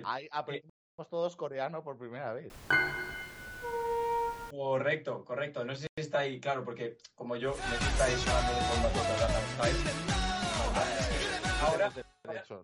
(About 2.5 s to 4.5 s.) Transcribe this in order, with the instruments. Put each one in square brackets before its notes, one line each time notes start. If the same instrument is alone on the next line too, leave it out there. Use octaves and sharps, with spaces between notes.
[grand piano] F#6 C7
[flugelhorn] A#4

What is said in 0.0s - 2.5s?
Ahí aprendimos todos coreano por primera vez.